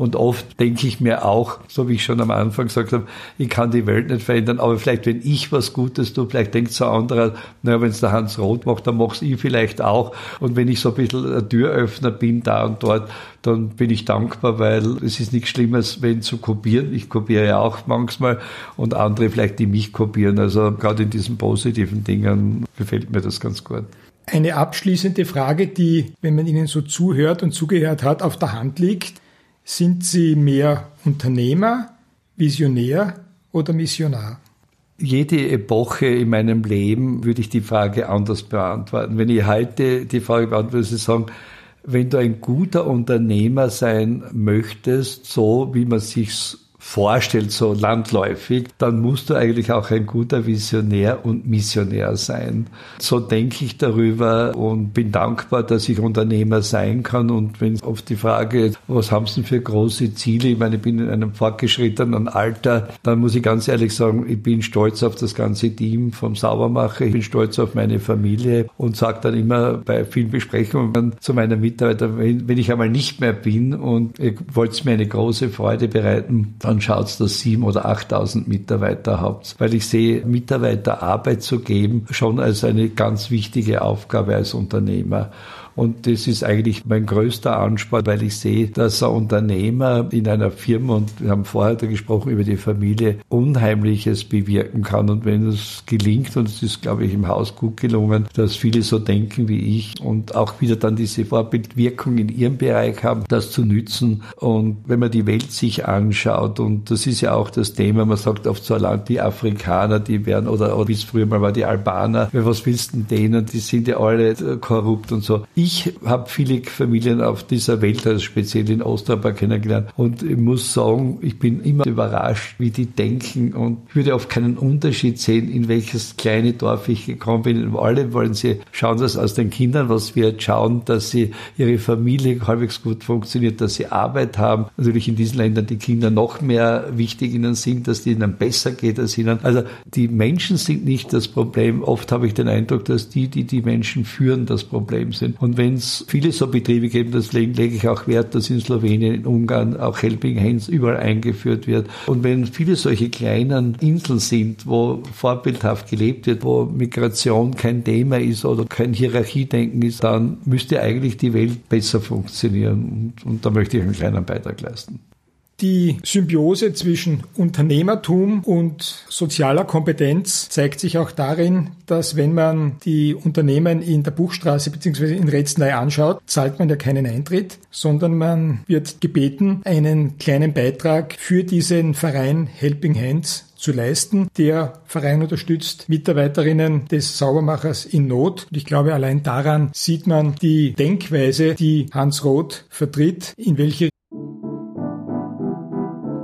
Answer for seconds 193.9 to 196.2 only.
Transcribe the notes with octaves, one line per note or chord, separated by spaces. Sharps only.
D3 A3 E4
D3 A3 E4
A2 E3 B3 D4
A2 E3 B3 D4
E3 G3 B3 E4
E3 G3 B3 E4
D3 A3 C4 E4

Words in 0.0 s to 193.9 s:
Und oft denke ich mir auch, so wie ich schon am Anfang gesagt habe, ich kann die Welt nicht verändern, aber vielleicht, wenn ich was Gutes tue, vielleicht denkt so ein anderer, naja, wenn es der Hans Roth macht, dann mach's ich vielleicht auch. Und wenn ich so ein bisschen ein Türöffner bin da und dort, dann bin ich dankbar, weil es ist nichts Schlimmes, wenn zu kopieren. Ich kopiere ja auch manchmal und andere vielleicht, die mich kopieren. Also gerade in diesen positiven Dingen gefällt mir das ganz gut. Eine abschließende Frage, die, wenn man Ihnen so zuhört und zugehört hat, auf der Hand liegt. Sind Sie mehr Unternehmer, Visionär oder Missionar? Jede Epoche in meinem Leben würde ich die Frage anders beantworten. Wenn ich heute die Frage beantworte, würde ich sagen, wenn du ein guter Unternehmer sein möchtest, so wie man sich's vorstellt, so landläufig, dann musst du eigentlich auch ein guter Visionär und Missionär sein. So denke ich darüber und bin dankbar, dass ich Unternehmer sein kann. Und wenn auf die Frage, was haben Sie für große Ziele? Ich meine, ich bin in einem fortgeschrittenen Alter, dann muss ich ganz ehrlich sagen, ich bin stolz auf das ganze Team vom Saubermacher. Ich bin stolz auf meine Familie und sage dann immer bei vielen Besprechungen zu meiner Mitarbeiter, wenn, wenn ich einmal nicht mehr bin und ihr wollt mir eine große Freude bereiten, dann dann schaut dass sieben oder 8.000 Mitarbeiter habt. Weil ich sehe, Mitarbeiter Arbeit zu geben, schon als eine ganz wichtige Aufgabe als Unternehmer. Und das ist eigentlich mein größter Anspruch, weil ich sehe, dass ein Unternehmer in einer Firma, und wir haben vorher gesprochen über die Familie, Unheimliches bewirken kann. Und wenn es gelingt, und es ist, glaube ich, im Haus gut gelungen, dass viele so denken wie ich und auch wieder dann diese Vorbildwirkung in ihrem Bereich haben, das zu nützen. Und wenn man die Welt sich anschaut, und das ist ja auch das Thema, man sagt oft so Land, die Afrikaner, die werden, oder, oder wie es früher mal war, die Albaner, was willst du denn denen, die sind ja alle äh, korrupt und so. Ich habe viele Familien auf dieser Welt, also speziell in Osteuropa kennengelernt und ich muss sagen, ich bin immer überrascht, wie die denken und ich würde oft keinen Unterschied sehen, in welches kleine Dorf ich gekommen bin. Alle wollen sie schauen, dass aus den Kindern, was wir jetzt schauen, dass sie ihre Familie halbwegs gut funktioniert, dass sie Arbeit haben. Natürlich in diesen Ländern die Kinder noch mehr wichtig ihnen sind, dass es ihnen besser geht als ihnen. Also die Menschen sind nicht das Problem. Oft habe ich den Eindruck, dass die, die die Menschen führen, das Problem sind. Und wenn es viele so Betriebe gibt, das lege, lege ich auch Wert, dass in Slowenien, in Ungarn auch Helping Hands überall eingeführt wird. Und wenn viele solche kleinen Inseln sind, wo vorbildhaft gelebt wird, wo Migration kein Thema ist oder kein Hierarchiedenken ist, dann müsste eigentlich die Welt besser funktionieren. Und, und da möchte ich einen kleinen Beitrag leisten. Die Symbiose zwischen Unternehmertum und sozialer Kompetenz zeigt sich auch darin, dass wenn man die Unternehmen in der Buchstraße bzw. in Retznei anschaut, zahlt man ja keinen Eintritt, sondern man wird gebeten, einen kleinen Beitrag für diesen Verein Helping Hands zu leisten. Der Verein unterstützt Mitarbeiterinnen des Saubermachers in Not. Und ich glaube, allein daran sieht man die Denkweise, die Hans Roth vertritt, in welche